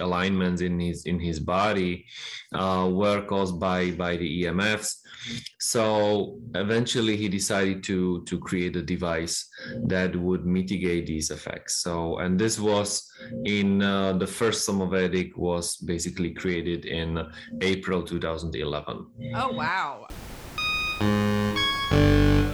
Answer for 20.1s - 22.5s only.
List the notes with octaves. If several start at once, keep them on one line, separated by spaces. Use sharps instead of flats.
D#6
G#2
C#6 G#6
G1 D3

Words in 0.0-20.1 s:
alignments in his in his body uh, were caused by by the EMFs. So eventually, he decided to to create a device that would mitigate these effects. So and this was in uh, the first Somavedic was basically created in April 2011. Oh wow!